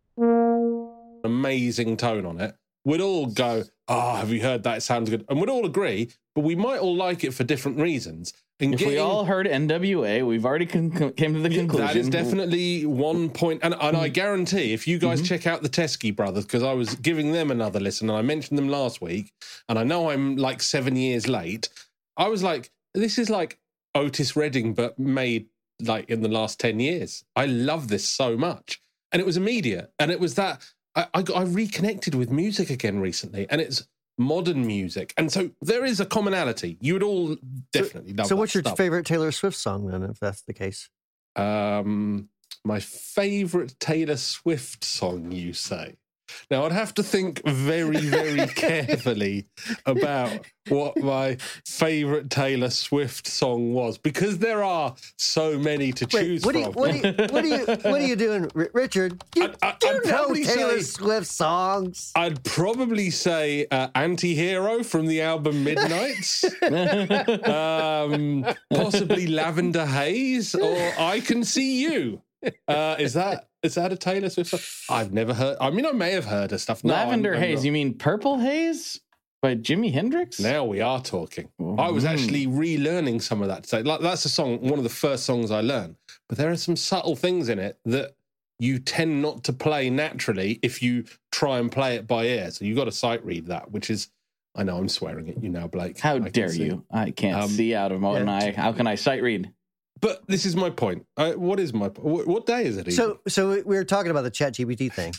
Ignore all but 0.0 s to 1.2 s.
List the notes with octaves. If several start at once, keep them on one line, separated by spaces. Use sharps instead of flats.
A#3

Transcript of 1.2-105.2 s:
amazing tone on it, we'd all go, Oh, have you heard that? It sounds good. And we'd all agree, but we might all like it for different reasons. And If we all heard NWA, we've already con- came to the conclusion. that is definitely one point, and, and I guarantee if you guys Mhm. check out the Teskey brothers, because I was giving them another listen, and I mentioned them last week, and I know I'm like seven years late. I was like, this is like Otis Redding, but made like in the last ten years. I love this so much, and it was immediate, and it was that I, I, I reconnected with music again recently, and it's modern music, and so there is a commonality. You would all definitely love. So, what's your stuff. favorite Taylor Swift song then, if that's the case? Um, my favorite Taylor Swift song, you say? Now, I'd have to think very, very carefully about what my favorite Taylor Swift song was because there are so many to choose what, you, from. do you, what, are you, what are you doing, Richard? You, I- I- you know Taylor say- Swift songs. I'd probably say uh, Anti Hero from the album Midnights, um, possibly Lavender Haze, or I Can See You. Uh, is that is that a Taylor Swift song? I've never heard. I mean, I may have heard her stuff. No, Lavender I'm- I'm Haze. not. You mean Purple Haze by Jimi Hendrix? Now we are talking. I was actually relearning some of that today. Like that's a song, one of the first songs I learned. But there are some subtle things in it that you tend not to play naturally if you try and play it by ear. So you've got to sight read that, which is I know I'm swearing at you now, Blake. How I can dare see. you? I can't Um, see out of my yeah. eye. How can I sight read? But this is my point. I, what is my what, what day is it? even? So, so we were talking about the Chat GPT thing.